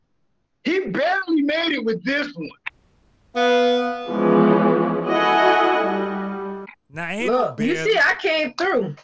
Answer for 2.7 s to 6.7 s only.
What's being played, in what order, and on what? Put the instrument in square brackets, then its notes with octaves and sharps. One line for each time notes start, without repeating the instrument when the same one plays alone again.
[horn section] B3 [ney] F5
[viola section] E3 F3 G#3 B3 C#4
E4 F#4 A4 D#5 F#5 G#5
G3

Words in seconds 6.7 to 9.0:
Now ain't no Look, you see, I came through.